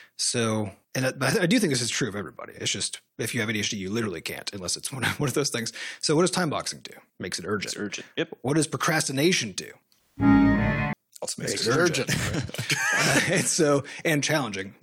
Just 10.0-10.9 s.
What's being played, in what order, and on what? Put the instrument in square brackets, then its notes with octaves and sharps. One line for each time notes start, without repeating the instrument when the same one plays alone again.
[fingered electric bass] A1 A#2 [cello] G#3 D#4 [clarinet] C#4
[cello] D3 A3 [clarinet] G#3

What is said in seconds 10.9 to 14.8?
Also makes Makes it it urgent. urgent. Uh, and so, and challenging.